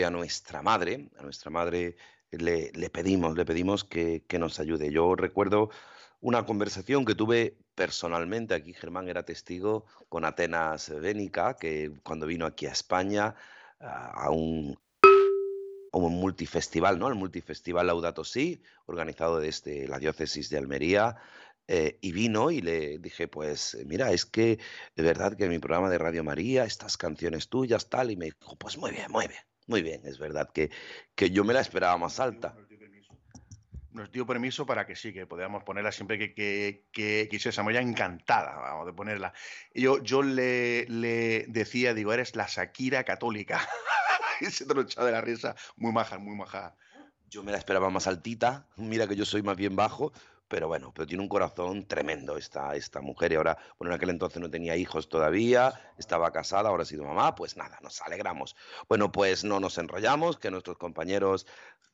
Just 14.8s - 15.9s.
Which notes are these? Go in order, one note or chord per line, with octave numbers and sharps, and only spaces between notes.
G4